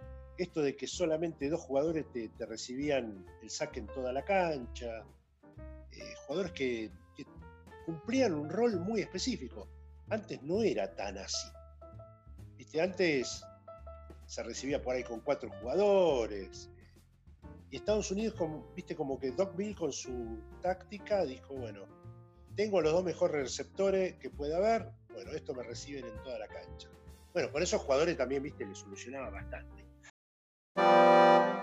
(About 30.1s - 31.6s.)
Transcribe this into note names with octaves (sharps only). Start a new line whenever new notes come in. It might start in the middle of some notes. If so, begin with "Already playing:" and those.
F3 G3 B3 D5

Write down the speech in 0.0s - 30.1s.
Esto de que solamente dos jugadores te, te recibían el saque en toda la cancha, eh, jugadores que, cumplían un rol muy específico. Antes no era tan así. ¿Viste? Antes se recibía por ahí con cuatro jugadores. Y Estados Unidos, como, viste, como que Doc Bill con su táctica dijo, bueno, tengo los dos mejores receptores que pueda haber, bueno, esto me reciben en toda la cancha. Bueno, con esos jugadores también, viste, le solucionaba bastante.